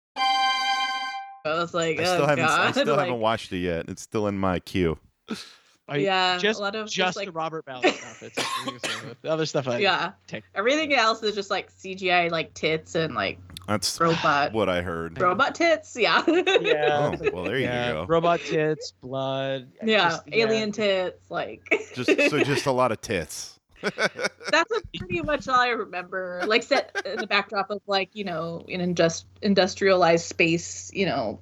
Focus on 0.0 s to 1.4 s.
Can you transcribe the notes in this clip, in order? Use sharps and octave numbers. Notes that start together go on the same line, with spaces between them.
G5 C6 G6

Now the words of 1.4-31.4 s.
I was like, I still oh haven't. I still like, haven't watched it yet. It's still in my queue. I- yeah, just a lot of just, just like the robert valley stuff it's the other stuff I, yeah. tech- Everything else is just like CGI, like tits and like That's robot what I heard. robot tits. Yeah. yeah Oh, well, there you yeah, go. robot tits blood yeah, just- alien tits. Like Just so, just a lot of tits. that's pretty much all I remember. Like set in the backdrop of like you know an indust- industrialized space, you know,